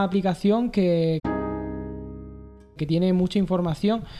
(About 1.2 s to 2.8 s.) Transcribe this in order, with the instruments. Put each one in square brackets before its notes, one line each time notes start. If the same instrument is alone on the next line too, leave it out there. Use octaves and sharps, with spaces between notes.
[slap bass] C2 G2 C3 [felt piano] D#4 G#4